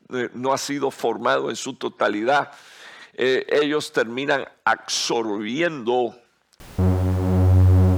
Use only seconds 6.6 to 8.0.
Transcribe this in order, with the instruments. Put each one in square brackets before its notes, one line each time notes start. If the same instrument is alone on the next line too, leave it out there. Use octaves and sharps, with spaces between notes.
[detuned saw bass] F#2